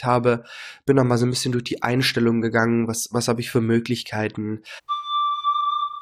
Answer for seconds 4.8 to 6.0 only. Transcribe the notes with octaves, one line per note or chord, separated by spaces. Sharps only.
D6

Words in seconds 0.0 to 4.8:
habe, bin noch mal so ein bisschen durch die Einstellung gegangen, was, was habe ich für Möglichkeiten,